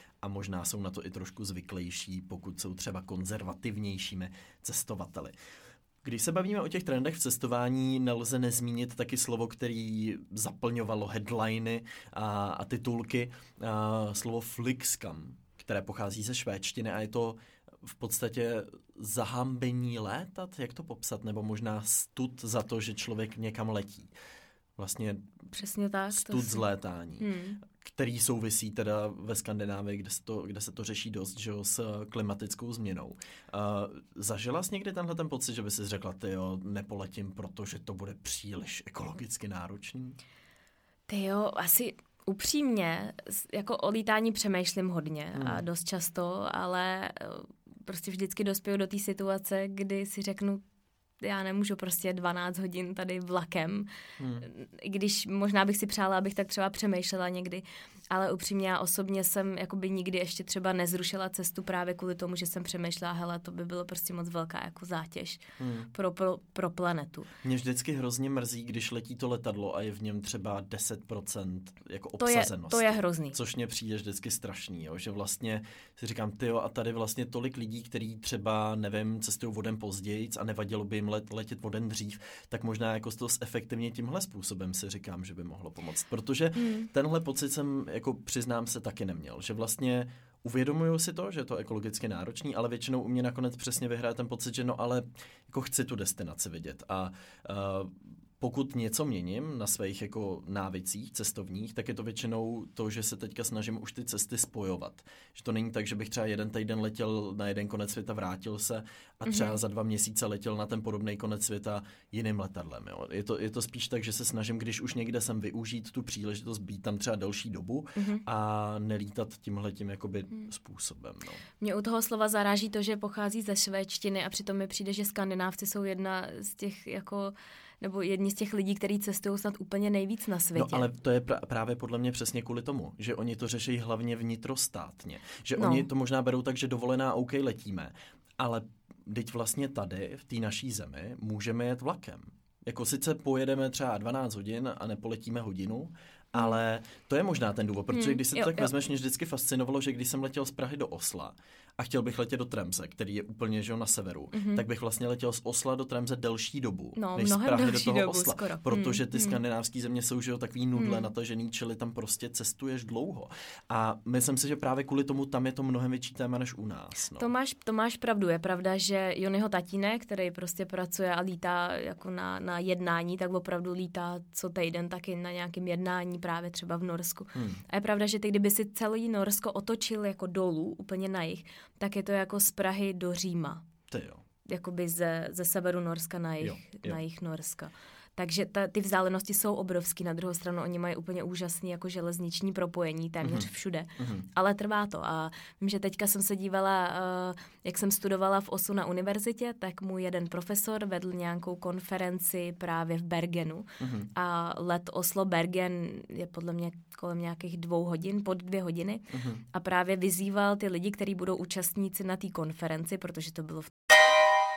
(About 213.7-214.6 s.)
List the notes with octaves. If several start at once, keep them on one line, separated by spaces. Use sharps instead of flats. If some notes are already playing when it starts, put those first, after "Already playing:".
D#5 G5 B5 C6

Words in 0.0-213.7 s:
a možná jsou na to i trošku zvyklejší, pokud jsou třeba konzervativnějšími cestovateli. Když se bavíme o těch trendech v cestování, nelze nezmínit taky slovo, který zaplňovalo headliny a, a titulky, a, slovo flixcam, které pochází ze švédštiny a je to v podstatě zahambení létat, jak to popsat, nebo možná stud za to, že člověk někam letí. Vlastně Přesně tak. stud z létání, hmm. Který souvisí teda ve Skandinávii, kde se to, kde se to řeší dost, že jo, s klimatickou změnou. Uh, zažila jsi někdy tenhle ten pocit, že by si řekla, ty jo, nepoletím, protože to bude příliš ekologicky náročný? Ty jo, asi upřímně, jako o lítání přemýšlím hodně hmm. a dost často, ale eh, prostě vždycky dospěju do té situace, kdy si řeknu, já nemůžu prostě 12 hodin tady vlakem, hmm. když možná bych si přála, abych tak třeba přemýšlela někdy, ale upřímně já osobně jsem jakoby nikdy ještě třeba nezrušila cestu právě kvůli tomu, že jsem přemýšlela, hele, to by bylo prostě moc velká jako zátěž hmm. pro, pro, pro planetu. Mě vždycky hrozně mrzí, když letí to letadlo a je v něm třeba 10% jako obsazenost. To je, to je hrozný. Což mě přijde vždycky strašný, jo? že vlastně si říkám, ty a tady vlastně tolik lidí, kteří třeba, nevím, cestují vodem později a nevadilo by jim let, letět vodem dřív, tak možná jako to efektivně tímhle způsobem si říkám, že by mohlo pomoct. Protože hmm. tenhle pocit jsem jako přiznám se taky neměl, že vlastně uvědomuju si to, že je to ekologicky náročný, ale většinou u mě nakonec přesně vyhraje ten pocit, že no ale jako chci tu destinaci vidět a uh, pokud něco měním na svých jako návicích cestovních, tak je to většinou to, že se teďka snažím už ty cesty spojovat. Že to není tak, že bych třeba jeden týden letěl na jeden konec světa, vrátil se a třeba mm-hmm. za dva měsíce letěl na ten podobný konec světa jiným letadlem. Jo. Je, to, je to spíš tak, že se snažím, když už někde jsem využít tu příležitost být tam třeba delší dobu mm-hmm. a nelítat tímhle tím jakoby mm. způsobem. No. Mě u toho slova zaráží to, že pochází ze švédštiny a přitom mi přijde, že skandinávci jsou jedna z těch jako nebo jedni z těch lidí, kteří cestují snad úplně nejvíc na světě. No ale to je pr- právě podle mě přesně kvůli tomu, že oni to řeší hlavně vnitrostátně. Že no. oni to možná berou tak, že dovolená OK letíme, ale teď vlastně tady, v té naší zemi, můžeme jet vlakem. Jako sice pojedeme třeba 12 hodin a nepoletíme hodinu, ale to je možná ten důvod, protože hmm, když se to tak jo. vezmeš, mě vždycky fascinovalo, že když jsem letěl z Prahy do Osla a chtěl bych letět do Tremze, který je úplně že na severu, mm-hmm. tak bych vlastně letěl z Osla do Tremze delší dobu, no, než z Prahy do toho dobu, Osla. Skoro. Protože ty mm, skandinávské země jsou že jo, takový nudle mm. natažený, čili tam prostě cestuješ dlouho. A myslím si, že právě kvůli tomu tam je to mnohem větší téma než u nás. No. To, máš, to máš pravdu. Je pravda, že Jonyho tatínek, který prostě pracuje a lítá jako na, na jednání, tak opravdu lítá co týden taky na nějakém jednání právě třeba v Norsku. Hmm. A je pravda, že ty, kdyby si celý Norsko otočil jako dolů, úplně na jich, tak je to jako z Prahy do Říma. To jo. Jakoby ze, ze severu Norska na jich, jo, jo. na jich Norska. Takže ta, ty vzdálenosti jsou obrovský. Na druhou stranu oni mají úplně úžasný jako železniční propojení téměř mm-hmm. všude. Mm-hmm. Ale trvá to. A vím, že teďka jsem se dívala, uh, jak jsem studovala v OSU na univerzitě, tak můj jeden profesor vedl nějakou konferenci právě v Bergenu. Mm-hmm. A let Oslo-Bergen je podle mě kolem nějakých dvou hodin, pod dvě hodiny. Mm-hmm. A právě vyzýval ty lidi, kteří budou účastníci na té konferenci, protože to bylo v